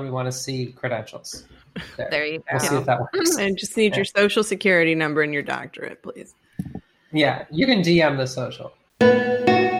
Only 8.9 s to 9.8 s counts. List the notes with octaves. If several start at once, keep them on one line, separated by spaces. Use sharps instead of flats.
B3
F#4